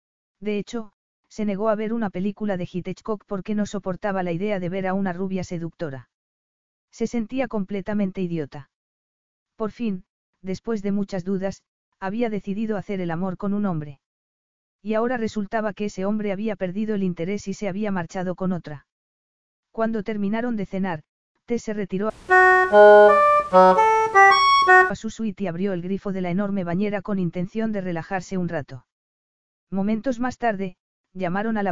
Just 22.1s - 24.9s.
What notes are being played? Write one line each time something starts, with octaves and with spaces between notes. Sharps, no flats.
F#4
G#3
D5
F#3
A4
G4
C#6
F#4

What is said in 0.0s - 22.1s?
De hecho, se negó a ver una película de Hitchcock porque no soportaba la idea de ver a una rubia seductora. Se sentía completamente idiota. Por fin, después de muchas dudas, había decidido hacer el amor con un hombre. Y ahora resultaba que ese hombre había perdido el interés y se había marchado con otra. Cuando terminaron de cenar, T se retiró